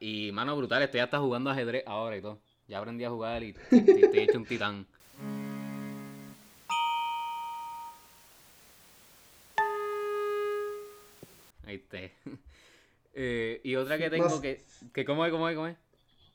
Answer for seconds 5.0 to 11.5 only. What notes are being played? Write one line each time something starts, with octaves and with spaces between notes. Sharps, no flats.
C#3 G#3
A#5 D#6 D7 D#7 F#7 G7
G#4 A5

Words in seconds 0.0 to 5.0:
Y, mano, brutal, estoy hasta jugando ajedrez ahora y todo. Ya aprendí a jugar y estoy, estoy hecho un titán.